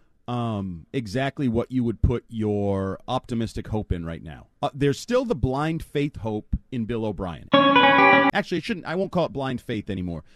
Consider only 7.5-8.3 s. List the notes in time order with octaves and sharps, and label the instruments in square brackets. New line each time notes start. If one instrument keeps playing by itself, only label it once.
[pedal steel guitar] C#4 C#5
B4
C#4
G4
C#4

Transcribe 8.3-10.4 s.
Actually, it shouldn't. I won't call it blind faith anymore.